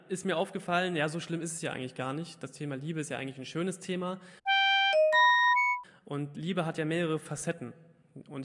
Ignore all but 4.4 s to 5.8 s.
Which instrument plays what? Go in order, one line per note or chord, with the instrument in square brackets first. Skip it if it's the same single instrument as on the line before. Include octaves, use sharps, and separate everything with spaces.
[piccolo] G5
[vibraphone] D#5
[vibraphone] B5 [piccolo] A#6
[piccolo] C#7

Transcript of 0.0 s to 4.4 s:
ist mir aufgefallen, ja, so schlimm ist es ja eigentlich gar nicht. Das Thema Liebe ist ja eigentlich ein schönes Thema